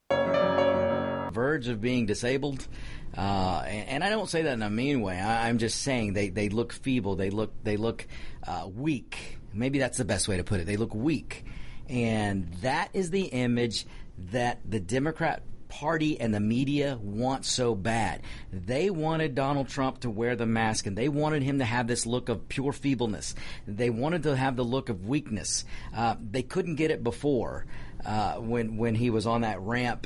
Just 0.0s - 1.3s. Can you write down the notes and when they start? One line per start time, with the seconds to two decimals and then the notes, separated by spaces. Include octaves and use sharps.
0.10 F#1 C#5
0.26 F#2
0.34 D5
0.42 F#2
0.58 F#1 C#5
0.74 F#1
0.90 F#1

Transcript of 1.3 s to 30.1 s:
verge of being disabled. Uh, and, and, I don't say that in a mean way. I, am just saying they, they look feeble. They look they look uh, weak. Maybe that's the best way to put it. They look weak, and that is the image that the Democrat party and the media want so bad. They wanted Donald Trump to wear the mask and they wanted him to have this look of pure feebleness. They wanted to have the look of weakness. Uh, they couldn't get it before uh, when when he was on that ramp